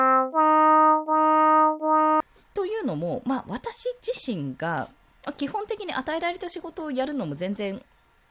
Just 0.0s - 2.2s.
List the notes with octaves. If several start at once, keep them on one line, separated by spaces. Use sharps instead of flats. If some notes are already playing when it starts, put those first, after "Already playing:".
Already playing: C4
D#4
D#4
D#4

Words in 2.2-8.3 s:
というのも、まあ、私自身が、基本的に与えられた仕事をやるのも全然好